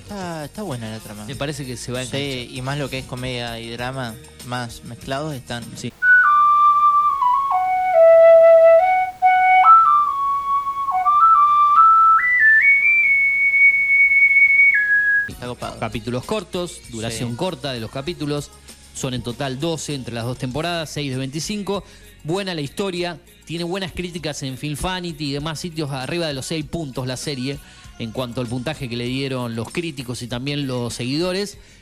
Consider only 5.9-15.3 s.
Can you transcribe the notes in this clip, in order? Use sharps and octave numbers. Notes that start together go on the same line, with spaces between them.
F#6
D6
C#6
B5
C#6
F#5
E5
F#5
F#5
E6
D6
C#6
F#5
D6
E6
D6
E6
B6
A6
C#7
D7
C#7
G#6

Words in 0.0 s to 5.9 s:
Está, está buena la trama. Me parece que se va a enganchar. Sí, y más lo que es comedia y drama, más mezclados, están, Sí.